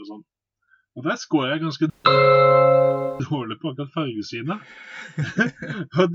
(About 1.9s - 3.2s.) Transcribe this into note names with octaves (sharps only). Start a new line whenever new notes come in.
C#3 C5 E6